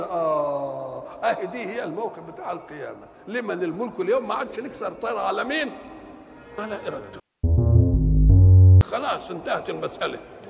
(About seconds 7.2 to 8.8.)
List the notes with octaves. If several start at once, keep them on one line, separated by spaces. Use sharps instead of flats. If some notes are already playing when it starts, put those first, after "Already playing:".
E2
A#2
F2
G#1
F#2